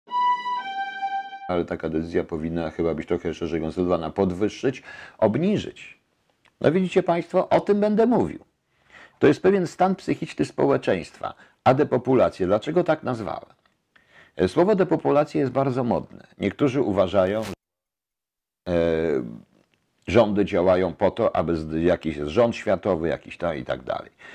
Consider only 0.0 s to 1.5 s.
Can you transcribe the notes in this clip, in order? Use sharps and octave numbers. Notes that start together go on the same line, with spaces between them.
B5
G5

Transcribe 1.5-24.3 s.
ale taka decyzja powinna chyba być trochę szerzej konsultowana. Podwyższyć, obniżyć. No widzicie Państwo, o tym będę mówił. To jest pewien stan psychiczny społeczeństwa, a depopulację. Dlaczego tak nazwałem? E, Słowo depopulacja jest bardzo modne. Niektórzy uważają, że e, rządy działają po to, aby jakiś jest rząd światowy, jakiś tam i tak dalej.